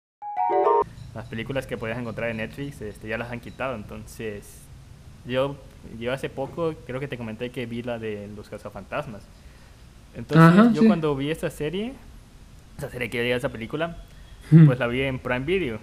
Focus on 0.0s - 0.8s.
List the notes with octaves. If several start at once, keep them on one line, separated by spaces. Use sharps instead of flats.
G#5
F#5 G#5 A#5
F4 G4 A4 D5 F#5
G#4 A#4 E5 A#5 C6 D6